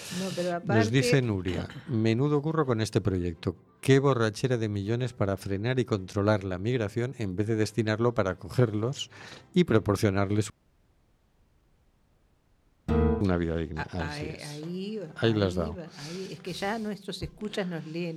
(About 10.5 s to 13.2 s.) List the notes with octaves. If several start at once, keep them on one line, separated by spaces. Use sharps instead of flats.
D#2 A2 A#3 E4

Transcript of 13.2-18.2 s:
una vida digna. Ah, ahí, es. ahí, Ahí las dado. ahí. es que ya nuestros escuchas nos leen